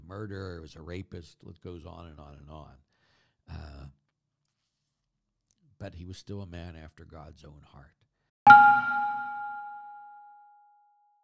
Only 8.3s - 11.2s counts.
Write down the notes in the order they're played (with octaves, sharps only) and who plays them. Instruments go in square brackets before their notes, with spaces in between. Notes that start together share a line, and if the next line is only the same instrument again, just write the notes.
[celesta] G#5 F6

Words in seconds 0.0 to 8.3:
murderer, he was a rapist, it goes on and on and on. Uh, but he was still a man after God's own heart.